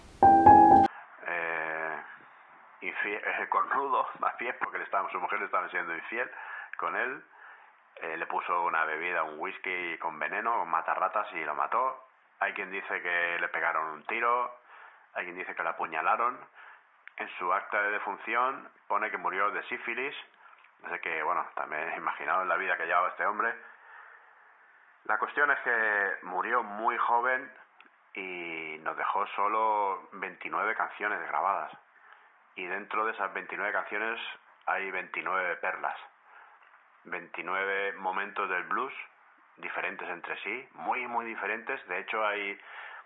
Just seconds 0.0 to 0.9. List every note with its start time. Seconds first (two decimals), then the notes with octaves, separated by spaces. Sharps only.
0.23 G5
0.46 G#5
0.71 G5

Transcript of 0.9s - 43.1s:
eh, infiel, eh, cornudo, más bien, porque le estaban, su mujer le estaba siendo infiel con él. Eh, le puso una bebida, un whisky con veneno, con matarratas y lo mató. Hay quien dice que le pegaron un tiro, hay quien dice que la apuñalaron. En su acta de defunción pone que murió de sífilis, así que bueno, también imaginado la vida que llevaba este hombre. La cuestión es que murió muy joven y nos dejó solo 29 canciones grabadas. Y dentro de esas 29 canciones hay 29 perlas. 29 momentos del blues diferentes entre sí, muy muy diferentes. De hecho hay